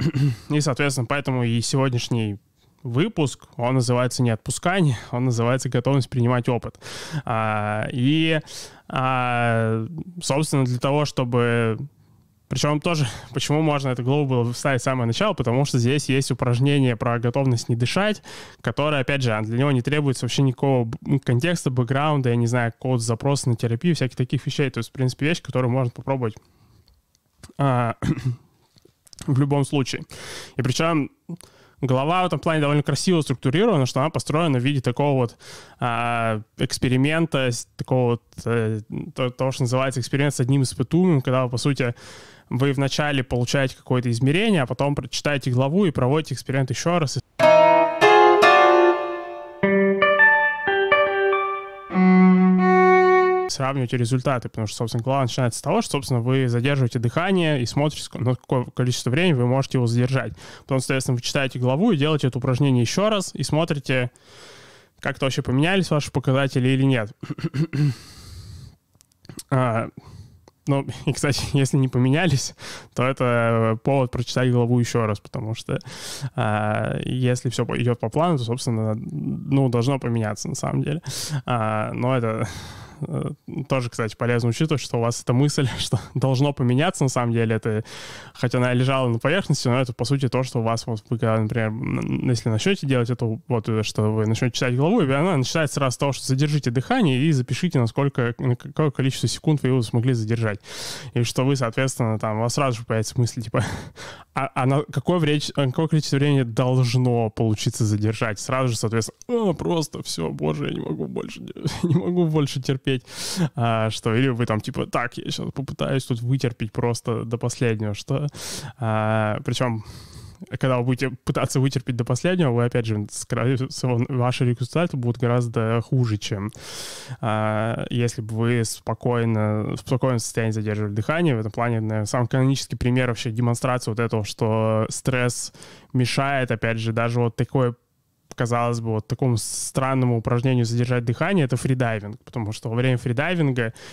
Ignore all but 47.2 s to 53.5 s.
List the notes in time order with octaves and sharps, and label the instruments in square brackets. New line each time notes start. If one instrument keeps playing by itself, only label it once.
[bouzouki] E3 D#4
F4 F#4 G#4 C5
D4 F4 F#4 C5
[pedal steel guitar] G3
D5
A5
G4
D5
G4
D6
[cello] F#3
F#4